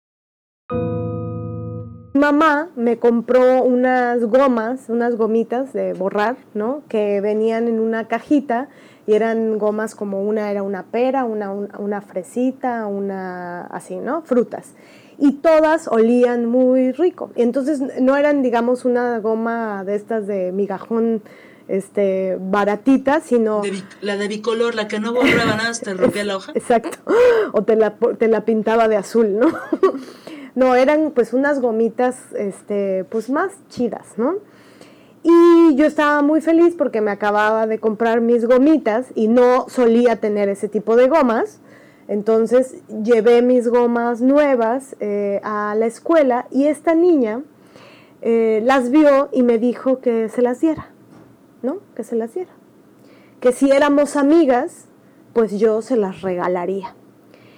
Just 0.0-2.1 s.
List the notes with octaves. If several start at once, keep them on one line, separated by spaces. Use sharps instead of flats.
F2 A2 E3 A#3 B4 D#6